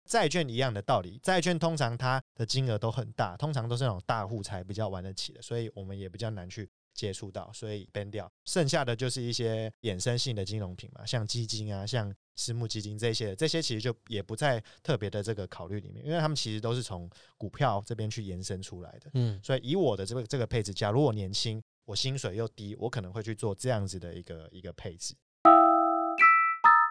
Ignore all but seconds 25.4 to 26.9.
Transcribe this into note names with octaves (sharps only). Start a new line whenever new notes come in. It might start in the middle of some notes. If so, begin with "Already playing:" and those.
E4 E5 F5 G5 D#6 E6
E6 B6 D7 E7
A#5 D#6 E6 A6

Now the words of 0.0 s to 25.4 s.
债券一样的道理，债券通常它的金额都很大，通常都是那种大户才比较玩得起的，所以我们也比较难去接触到，所以 ban 掉。剩下的就是一些衍生性的金融品嘛，像基金啊，像。私募基金这些，这些其实就也不在特别的这个考虑里面，因为他们其实都是从股票这边去延伸出来的。嗯，所以以我的这个这个配置，假如我年轻，我薪水又低，我可能会去做这样子的一个一个配置。